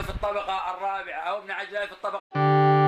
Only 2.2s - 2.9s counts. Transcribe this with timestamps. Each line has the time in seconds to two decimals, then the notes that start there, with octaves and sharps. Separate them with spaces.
2.35 D3 G4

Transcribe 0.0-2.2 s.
هو في الطبقة الرابعة أو ابن عجلان في الطبقة